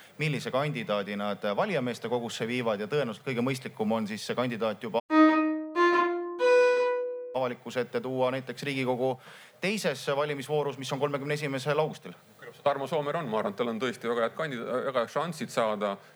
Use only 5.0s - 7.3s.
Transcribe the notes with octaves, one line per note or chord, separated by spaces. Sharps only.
D#4
F4
B4